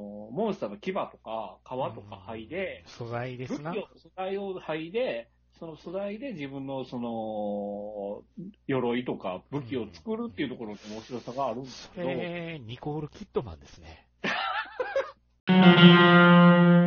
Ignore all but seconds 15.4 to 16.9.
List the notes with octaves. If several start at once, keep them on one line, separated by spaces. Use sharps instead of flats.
F#3
F3
F3